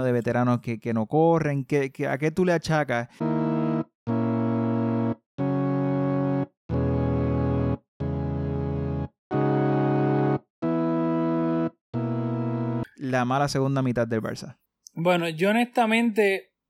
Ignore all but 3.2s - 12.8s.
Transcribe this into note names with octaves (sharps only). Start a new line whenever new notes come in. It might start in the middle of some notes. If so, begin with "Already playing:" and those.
Already playing: D#3 A#3 E4
A#2 A#3 C#4 E4
C#3 F#3 C#4
E2 B2 G#3 C#4
E2 C#3 G#3
C#3 G#3 D#4 F#4
E3 B3 E4
B2 A#3 E4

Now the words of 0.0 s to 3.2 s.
de veteranos que, no corren. que ¿A qué tú le achacas